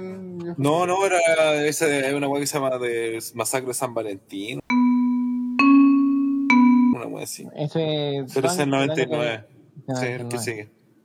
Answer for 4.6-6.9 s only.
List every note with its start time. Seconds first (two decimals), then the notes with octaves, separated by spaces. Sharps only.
4.70 B3
5.59 C#4
6.50 B3